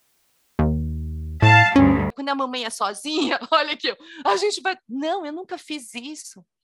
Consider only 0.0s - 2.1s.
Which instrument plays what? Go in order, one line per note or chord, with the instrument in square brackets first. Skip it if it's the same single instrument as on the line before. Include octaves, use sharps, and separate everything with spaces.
[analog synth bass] D#2
[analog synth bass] A2 [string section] F5 A5
[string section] D2 G2 [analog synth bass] C#4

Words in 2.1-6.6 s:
Quando a mamãe é sozinha, olha aqui, a gente vai Não, eu nunca fiz isso